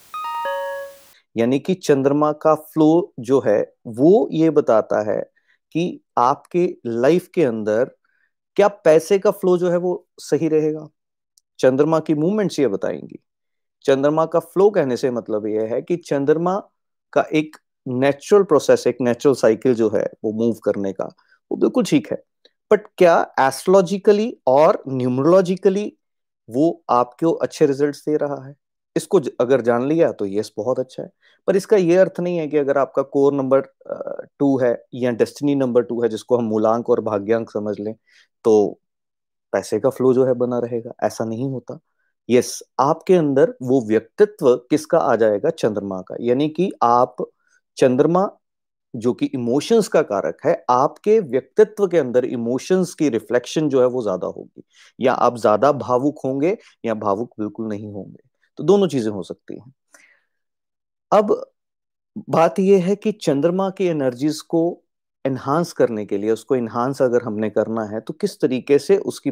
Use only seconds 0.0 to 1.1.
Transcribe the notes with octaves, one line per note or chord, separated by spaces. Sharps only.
D#6
A#5
A#5
C#5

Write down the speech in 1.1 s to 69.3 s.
यानी कि चंद्रमा का फ्लो जो है, वो ये बताता है कि आपके लाइफ के अंदर क्या पैसे का फ्लो जो है, वो सही रहेगा? चंद्रमा की मूवमेंट्स ये बताएँगी। चंद्रमा का फ्लो कहने से मतलब यह है कि चंद्रमा का एक नेचुरल प्रोसेस एक नेचुरल साइकिल जो है, वो मूव करने का, वो बिल्कुल ठीक है। बट क्या एस्ट्रोलॉजिकली और न्यूमरोलॉजिकली वो आपको अच्छे रिज़ल्ट दे रहा है? इसको अगर जान लिया तो यस बहुत अच्छा है। पर इसका ये अर्थ नहीं है कि अगर आपका कोर नंबर टू है या डेस्टिनी नंबर टू है, जिसको हम मूलांक और भाग्यांक समझ लें तो पैसे का फ्लो जो है बना रहेगा। ऐसा नहीं होता। यस आपके अंदर वो व्यक्तित्व किसका आ जाएगा? चंद्रमा का। यानी कि आप, चंद्रमा जो कि इमोशंस का कारक है, आपके व्यक्तित्व के अंदर इमोशंस की रिफ्लेक्शन जो है वो ज़्यादा होगी। या आप ज़्यादा भावुक होंगे या भावुक बिल्कुल नहीं होंगे। तो दोनों चीज़ें हो सकती हैं। अब बात यह है कि चंद्रमा की एनर्जीज को एनहांस करने के लिए, उसको एनहांस अगर हमने करना है तो किस तरीके से उसकी